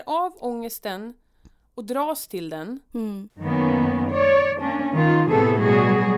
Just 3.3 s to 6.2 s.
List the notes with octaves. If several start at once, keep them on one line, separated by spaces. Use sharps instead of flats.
F#2 D#3 A#3 B3 C#4
C#5 D5
A#3 C#4 D4
D#3 F4
A2 C3 A3 B3 G#4 A4
B2 F#3 G3 F#4 G#4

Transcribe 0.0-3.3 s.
av ångesten och dras till den Mm.